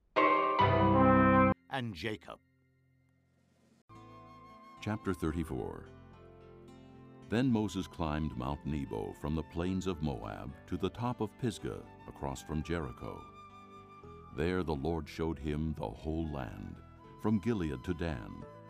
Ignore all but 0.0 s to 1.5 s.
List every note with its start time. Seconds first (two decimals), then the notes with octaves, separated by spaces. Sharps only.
0.16 D#4 G4 C5 C#5
0.59 C2 G2 B3 B5
0.94 C4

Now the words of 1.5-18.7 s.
and Jacob. Chapter 34 Then Moses climbed Mount Nebo from the plains of Moab to the top of Pisgah across from Jericho. There the Lord showed him the whole land, from Gilead to Dan,